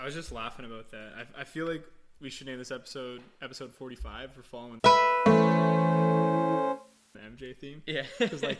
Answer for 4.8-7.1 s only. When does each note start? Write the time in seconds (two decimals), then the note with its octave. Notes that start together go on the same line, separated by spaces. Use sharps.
4.84 B4 E5
5.26 E3 A3 C#4 C5